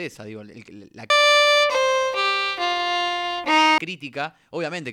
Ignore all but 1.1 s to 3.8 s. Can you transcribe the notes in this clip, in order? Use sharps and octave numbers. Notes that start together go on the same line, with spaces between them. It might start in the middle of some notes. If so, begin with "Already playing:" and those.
Already playing: D5
C5
G4
F4
D#4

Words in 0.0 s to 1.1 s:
esa, digo, el- la